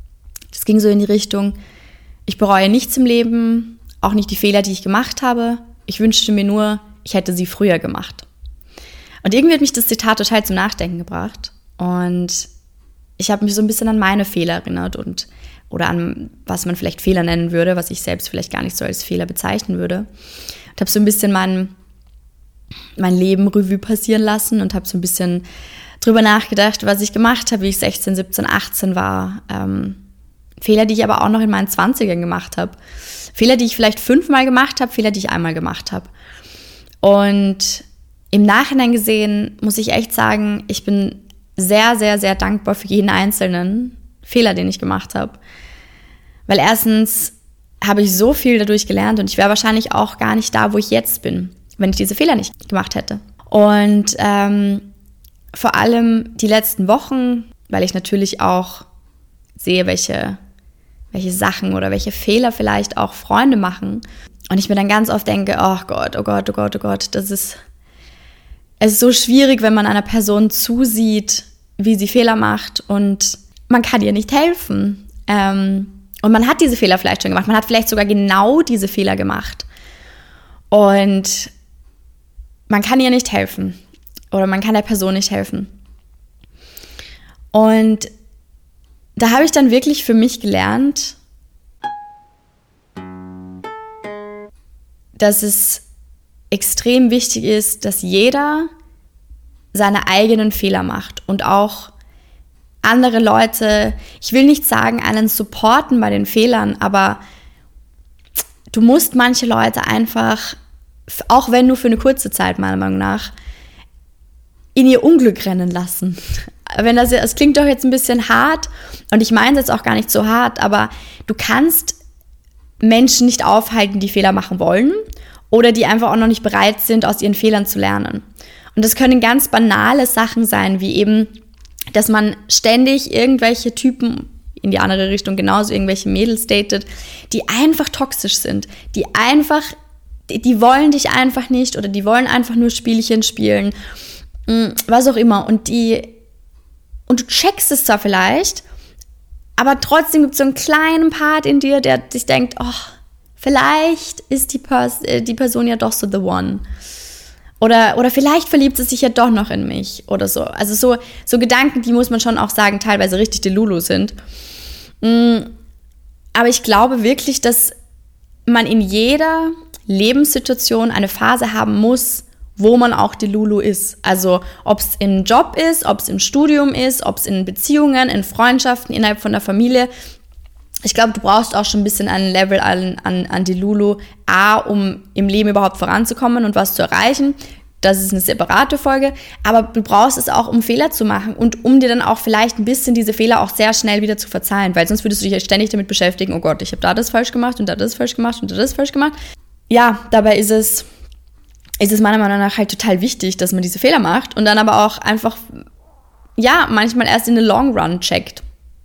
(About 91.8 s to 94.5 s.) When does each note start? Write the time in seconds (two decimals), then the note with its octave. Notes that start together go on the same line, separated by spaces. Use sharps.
91.84 G#5
92.97 F#2
93.64 A4
94.04 G#3